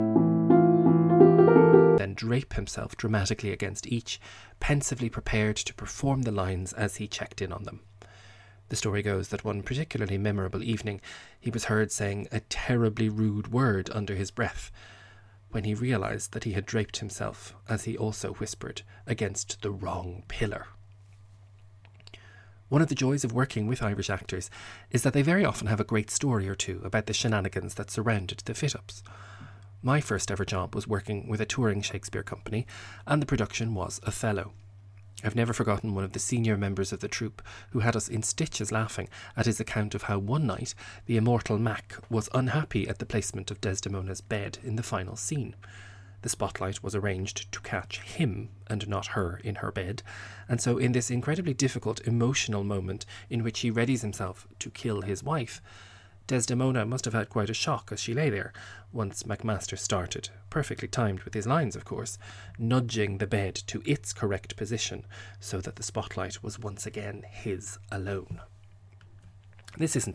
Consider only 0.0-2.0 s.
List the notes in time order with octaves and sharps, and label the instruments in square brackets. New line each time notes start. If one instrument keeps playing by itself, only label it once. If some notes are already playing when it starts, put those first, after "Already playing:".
Already playing: [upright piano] A2 E4
E3
E3 F4
E3
F4
E3 G4
G4
A#4
E3 A4
G4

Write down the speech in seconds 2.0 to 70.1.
then drape himself dramatically against each, pensively prepared to perform the lines as he checked in on them. The story goes that one particularly memorable evening he was heard saying a terribly rude word under his breath when he realized that he had draped himself, as he also whispered, against the wrong pillar. One of the joys of working with Irish actors is that they very often have a great story or two about the shenanigans that surrounded the fit ups. My first ever job was working with a touring Shakespeare company, and the production was Othello. I've never forgotten one of the senior members of the troupe who had us in stitches laughing at his account of how one night the immortal Mac was unhappy at the placement of Desdemona's bed in the final scene. The spotlight was arranged to catch him and not her in her bed, and so in this incredibly difficult emotional moment in which he readies himself to kill his wife, Desdemona must have had quite a shock as she lay there, once McMaster started, perfectly timed with his lines, of course, nudging the bed to its correct position so that the spotlight was once again his alone. This isn't